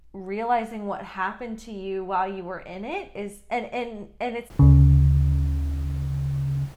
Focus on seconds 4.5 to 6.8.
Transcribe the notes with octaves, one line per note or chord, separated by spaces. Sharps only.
D2 C#3